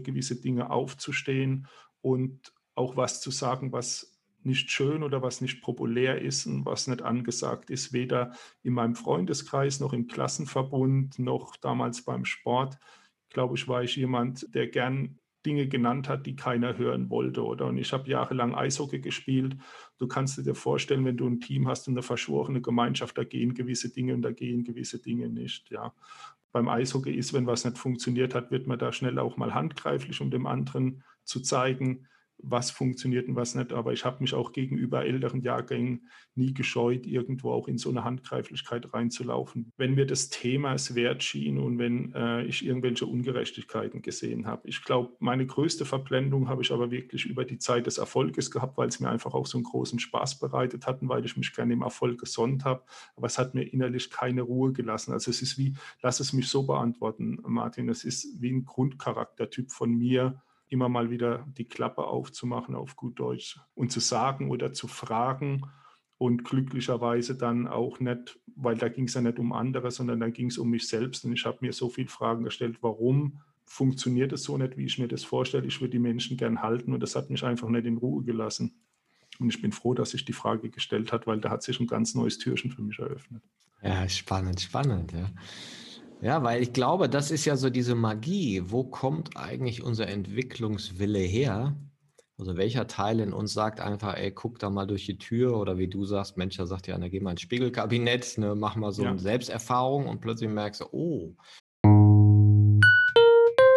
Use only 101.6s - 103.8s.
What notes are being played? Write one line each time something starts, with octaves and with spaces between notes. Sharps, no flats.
G#2
F#6
A#4
C5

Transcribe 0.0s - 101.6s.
gewisse Dinge aufzustehen und auch was zu sagen, was nicht schön oder was nicht populär ist und was nicht angesagt ist, weder in meinem Freundeskreis noch im Klassenverbund noch damals beim Sport. Glaube ich, war ich jemand, der gern Dinge genannt hat, die keiner hören wollte, oder? Und ich habe jahrelang Eishockey gespielt. Du kannst dir vorstellen, wenn du ein Team hast und eine verschworene Gemeinschaft, da gehen gewisse Dinge und da gehen gewisse Dinge nicht, ja. Beim Eishockey ist, wenn was nicht funktioniert hat, wird man da schnell auch mal handgreiflich, um dem anderen zu zeigen, was funktioniert und was nicht. Aber ich habe mich auch gegenüber älteren Jahrgängen nie gescheut, irgendwo auch in so eine Handgreiflichkeit reinzulaufen. Wenn mir das Thema es wert schien und wenn äh, ich irgendwelche Ungerechtigkeiten gesehen habe. Ich glaube, meine größte Verblendung habe ich aber wirklich über die Zeit des Erfolges gehabt, weil es mir einfach auch so einen großen Spaß bereitet hat und weil ich mich gerne im Erfolg gesonnt habe. Aber es hat mir innerlich keine Ruhe gelassen. Also es ist wie, lass es mich so beantworten, Martin, es ist wie ein Grundcharaktertyp von mir, immer mal wieder die Klappe aufzumachen auf gut Deutsch und zu sagen oder zu fragen und glücklicherweise dann auch nicht, weil da ging es ja nicht um andere, sondern da ging es um mich selbst und ich habe mir so viele Fragen gestellt, warum funktioniert es so nicht, wie ich mir das vorstelle. Ich würde die Menschen gern halten und das hat mich einfach nicht in Ruhe gelassen. Und ich bin froh, dass sich die Frage gestellt hat, weil da hat sich ein ganz neues Türchen für mich eröffnet. Ja, spannend, spannend. Ja. Ja, weil ich glaube, das ist ja so diese Magie. Wo kommt eigentlich unser Entwicklungswille her? Also welcher Teil in uns sagt einfach, ey, guck da mal durch die Tür oder wie du sagst, Mensch, da sagt ja, na, geh mal ins Spiegelkabinett, ne, mach mal so ja. eine Selbsterfahrung und plötzlich merkst du, oh,